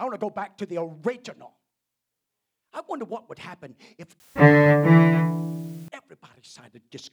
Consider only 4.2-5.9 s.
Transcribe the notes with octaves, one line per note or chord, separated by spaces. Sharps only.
D3
E3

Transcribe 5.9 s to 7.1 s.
everybody decided to just